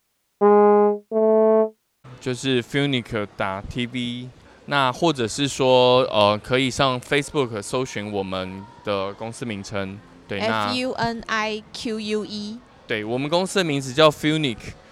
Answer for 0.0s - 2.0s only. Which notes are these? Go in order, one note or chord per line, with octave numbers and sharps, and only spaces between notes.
G#3
A3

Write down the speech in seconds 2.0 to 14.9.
就是 Funic 打 TV，那或者是说，呃，可以上 Facebook 搜寻我们的公司名称，对，F U N I Q U E，对我们公司的名字叫 Funic，